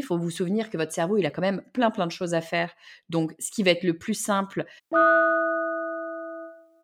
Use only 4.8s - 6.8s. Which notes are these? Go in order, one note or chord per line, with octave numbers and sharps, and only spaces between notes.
E4 E5 D#6 F#6